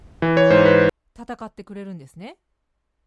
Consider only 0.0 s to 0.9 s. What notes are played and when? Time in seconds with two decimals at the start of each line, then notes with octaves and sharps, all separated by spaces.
0.22 E3
0.37 C#5
0.50 G#2 C5
0.65 B4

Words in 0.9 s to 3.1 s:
戦ってくれるんですね。